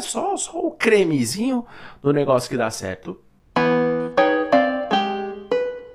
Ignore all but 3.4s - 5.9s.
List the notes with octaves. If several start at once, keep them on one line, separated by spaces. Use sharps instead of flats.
E3 B3 B4 B5
D#4 G#4 B4 C#5 G5
C4 D5 F5
G#3 G4
B4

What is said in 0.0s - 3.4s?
Só, só o cremezinho do negócio que dá certo.